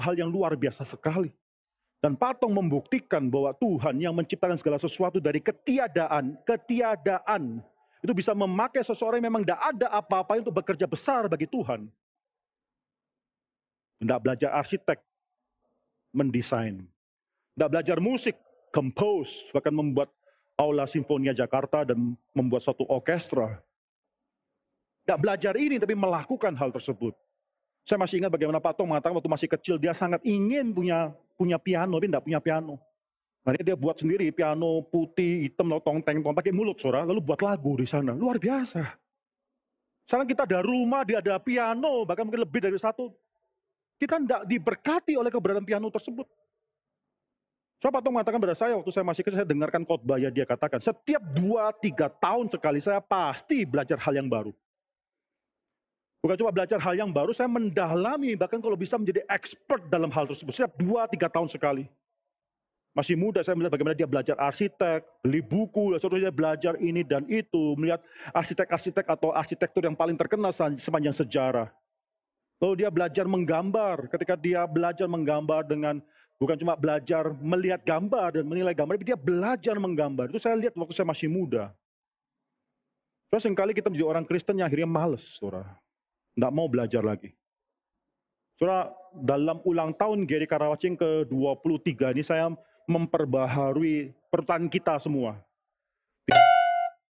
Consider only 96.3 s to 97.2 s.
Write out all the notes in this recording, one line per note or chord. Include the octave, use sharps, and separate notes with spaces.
F5 F#5